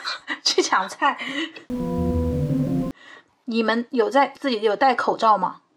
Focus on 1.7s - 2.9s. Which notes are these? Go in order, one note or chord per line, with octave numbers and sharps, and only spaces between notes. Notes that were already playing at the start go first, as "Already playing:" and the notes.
Already playing: B3
F3
E2
E2
D3
D3 C4
F3 C4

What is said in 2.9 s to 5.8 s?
你们有在自己有戴口罩吗？